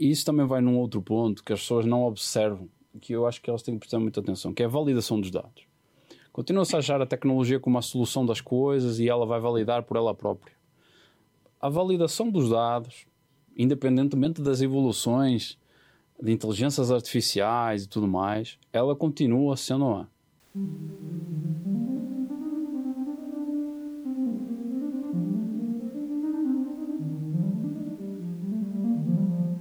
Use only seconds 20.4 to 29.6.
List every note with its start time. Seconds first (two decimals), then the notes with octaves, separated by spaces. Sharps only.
20.54 G3
20.65 D#3
20.87 G3
20.99 D#3
21.09 F3
21.20 F3
21.31 D#3
21.43 F3
21.64 G3
21.75 A#3
21.86 C4
21.96 D4
22.06 C4
22.30 D4
22.41 D#4
22.52 D4
22.62 D4
22.73 C4
22.84 C4
22.95 C4
23.06 D4
23.17 D#4
23.32 D4
23.46 D4
24.05 C4
24.16 C4
24.26 A#3
24.32 G3
24.37 A3
24.48 A#3
24.58 A#3
24.70 C4
24.81 D4
24.92 C4
25.02 D4
25.13 F3
25.24 G3
25.35 A3
25.46 A3
25.58 A#3
25.68 A#3
25.79 C4
25.94 D4
26.09 D4
26.23 D#4
26.33 D4
26.44 C4
26.56 C4
26.66 D4
26.77 D#4
26.89 D4
26.99 D#3
27.11 D#3
27.21 D#3
27.32 F3
27.43 G3
27.54 A3
27.64 D4
27.75 D#4
27.87 D4
27.98 G3
28.19 F3
28.41 G3
28.52 A3
28.62 G3
28.74 G3
28.84 A#3
28.96 D#3
29.07 F3
29.17 G3
29.28 F3